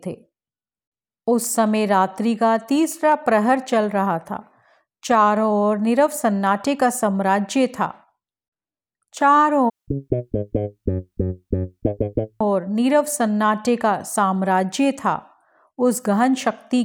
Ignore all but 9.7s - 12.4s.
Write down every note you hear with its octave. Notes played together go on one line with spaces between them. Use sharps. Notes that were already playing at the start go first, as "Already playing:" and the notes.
C#3
B2
G#2
G#2
F#2
F#2
F#2
G#2
G#2
A2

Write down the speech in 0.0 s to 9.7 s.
थे। उस समय रात्रि का तीसरा प्रहर चल रहा था। चारों ओर नीरव सन्नाटे का साम्राज्य था। चारों